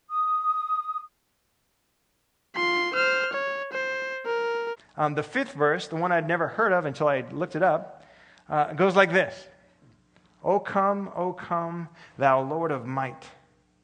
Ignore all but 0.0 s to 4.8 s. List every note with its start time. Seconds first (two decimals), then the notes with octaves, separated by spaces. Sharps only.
0.09 D#6
2.56 F4 C6
2.94 C5 F6
3.33 C#5
3.73 C5
4.26 A#4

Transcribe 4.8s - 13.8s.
Um, the fifth verse, the one I'd never heard of until I looked it up, uh, goes like this O come, O come, thou Lord of might,